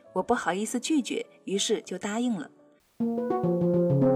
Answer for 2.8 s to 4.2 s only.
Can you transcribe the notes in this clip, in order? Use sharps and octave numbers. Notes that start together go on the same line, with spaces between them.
A#3
B4
F#4
F3
F3
F3
C#3
C4